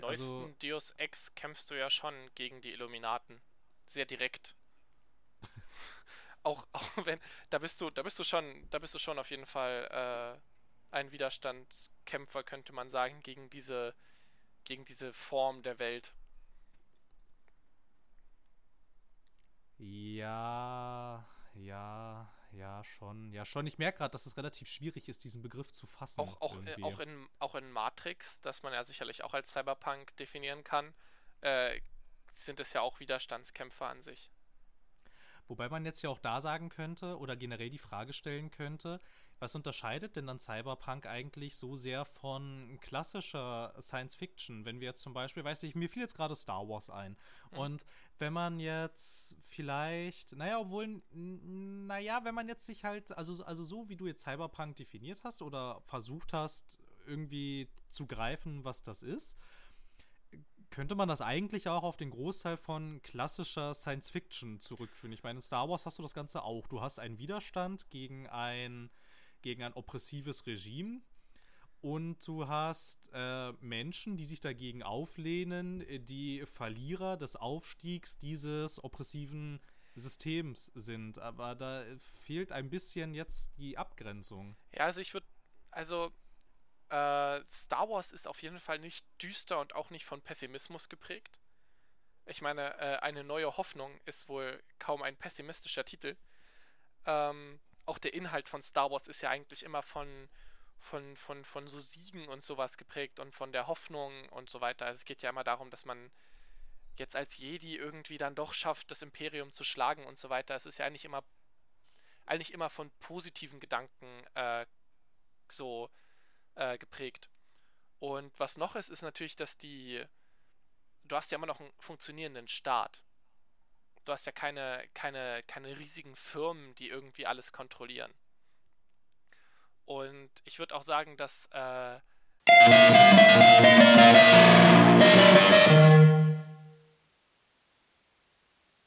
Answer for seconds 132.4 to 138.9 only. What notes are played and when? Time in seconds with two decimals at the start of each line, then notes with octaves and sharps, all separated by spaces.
132.49 F5
132.60 A#2
132.71 E5
132.94 G3 F5
133.18 E5
133.29 A#2
133.41 F5
133.63 A#3 D#5
133.80 D5
133.97 A#2 F5
134.14 E5
134.32 F3
134.67 A#2
135.01 F#3 D#5
135.18 D5
135.35 G2 D5
135.52 D#5
135.70 D#3